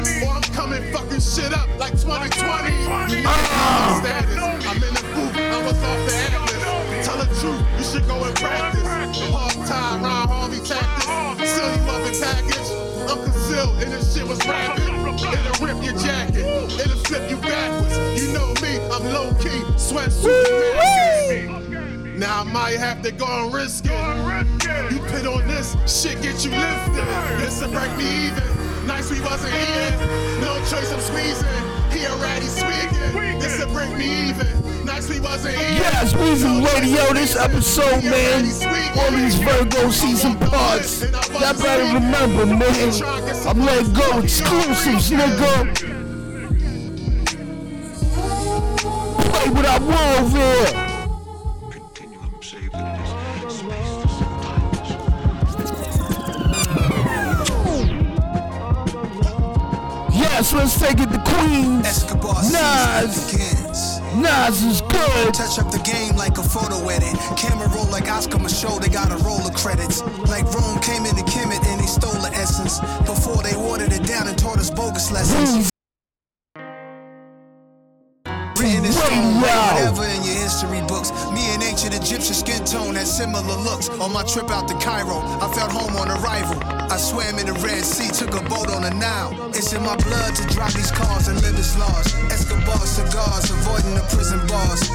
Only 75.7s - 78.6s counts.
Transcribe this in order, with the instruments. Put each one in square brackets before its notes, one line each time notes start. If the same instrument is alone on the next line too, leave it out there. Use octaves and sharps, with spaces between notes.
[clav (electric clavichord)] D#3 C4
[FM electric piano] F2 [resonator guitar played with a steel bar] E3 F#3 [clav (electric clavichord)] B3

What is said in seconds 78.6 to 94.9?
Written in stone, whatever in your history books. Me and ancient Egyptian skin tone had similar looks. On my trip out to Cairo, I felt home on arrival. I swam in the Red Sea, took a boat on the Nile. It's in my blood to drive these cars and live as laws. Escobar cigars, avoiding the prison bars.